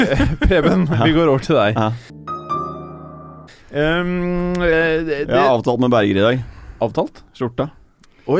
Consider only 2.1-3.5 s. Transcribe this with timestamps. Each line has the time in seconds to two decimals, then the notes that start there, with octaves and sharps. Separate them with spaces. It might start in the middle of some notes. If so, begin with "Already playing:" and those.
Already playing: D#2 D3 A3 D4 A4
2.27 D#6
2.50 D#2 D3 F#3 C4 G4 D6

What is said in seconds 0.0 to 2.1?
Preben, vi går over til deg. Ja.